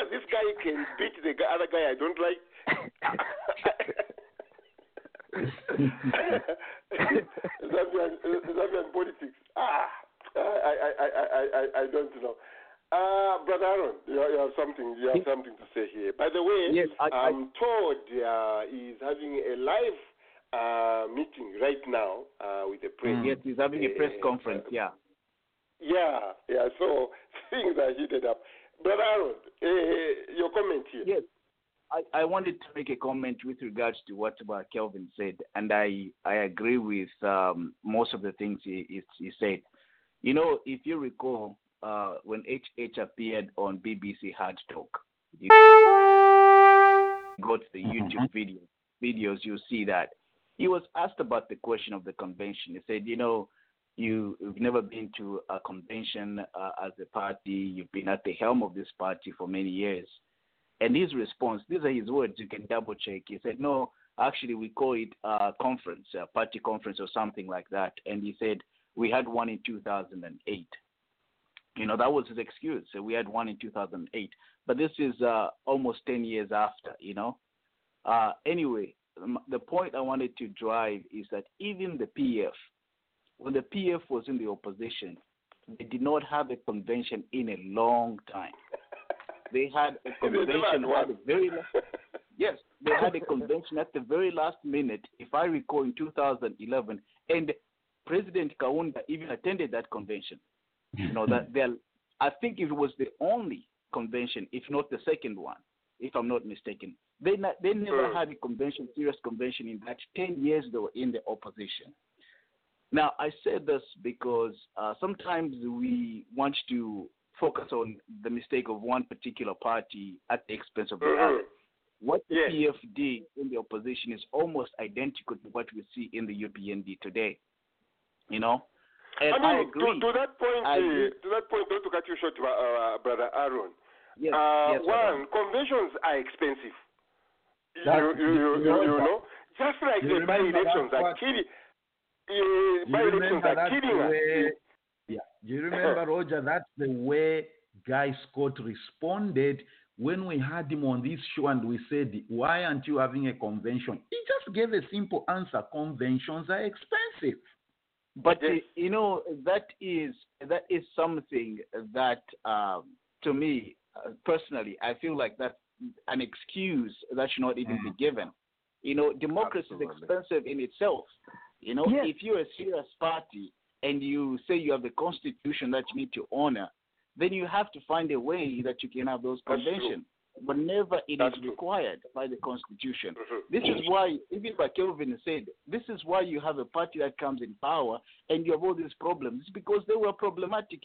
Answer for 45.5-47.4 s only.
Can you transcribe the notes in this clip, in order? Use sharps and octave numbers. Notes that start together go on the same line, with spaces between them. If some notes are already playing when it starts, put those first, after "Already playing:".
Already playing: A4
G4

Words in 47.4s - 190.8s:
go to the YouTube video, videos, you see that he was asked about the question of the convention. He said, you know, you, you've never been to a convention uh, as a party, you've been at the helm of this party for many years. And his response, these are his words, you can double check. He said, No, actually, we call it a conference, a party conference or something like that. And he said, We had one in 2008. You know, that was his excuse. So we had one in 2008. But this is uh, almost 10 years after, you know. Uh, anyway, the point I wanted to drive is that even the PF, when the PF was in the opposition, they did not have a convention in a long time. They had a They never had convention at the very last, yes, they had a convention at the very last minute, if I recall, in 2011, and President Kaunda even attended that convention. You know that they're, I think it was the only convention, if not the second one, if I'm not mistaken. They not, they never Mm. had a convention, serious convention in that 10 years they were in the opposition. Now, I say this because uh, sometimes we want to focus on the mistake of one particular party at the expense of the Mhm. other. What the Yes. PF did in the opposition is almost identical to what we see in the UPND today. You know? And I I, mean, agree. To, to that point, I uh, to that point, not to cut you short, uh, uh, brother Aaron. Yes, uh, yes, one, Madam. conventions are expensive. You, That- you, you, you, you you know know, just like You the by elections that are killing. Uh, You by elections remember are killing us. way, yeah. Do you remember, Roger? That's the way Guy Scott responded when we had him on this show and we said, Why aren't you having a convention? He just gave a simple answer conventions are expensive. But Yes. you know that is that is something that um, to me uh, personally I feel like that's an excuse that should not even be given. You know, democracy Absolutely. is expensive in itself. You know, Yes. if you're a serious party and you say you have the constitution that you need to honor, then you have to find a way that you can have those conventions whenever it is That's true. required by the constitution. Mhm. This is why, even like Kelvin said, this is why you have a party that comes in power and you have all these problems. It's because they were problematic